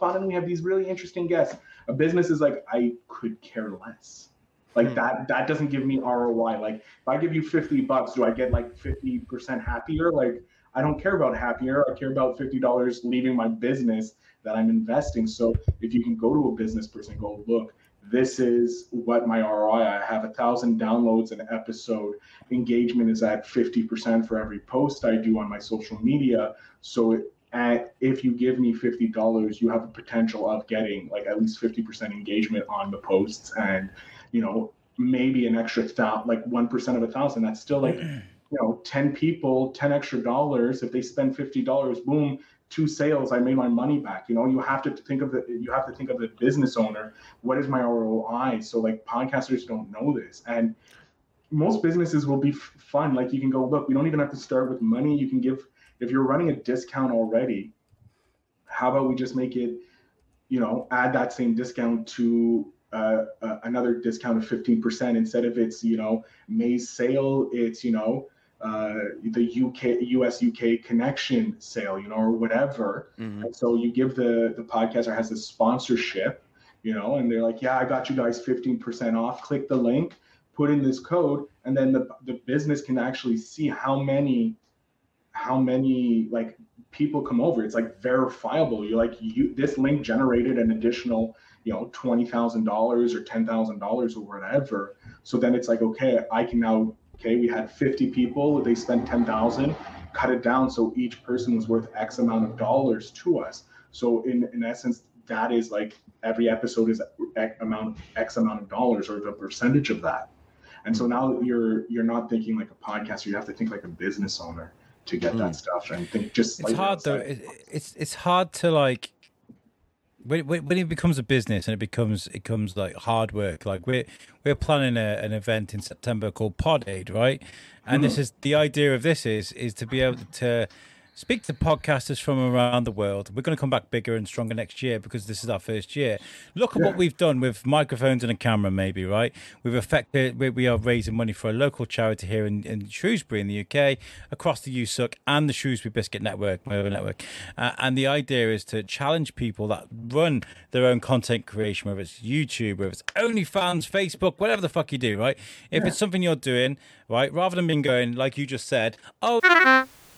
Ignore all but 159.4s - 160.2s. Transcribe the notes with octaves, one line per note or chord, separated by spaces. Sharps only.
F#4
F4
E4
F#4
C4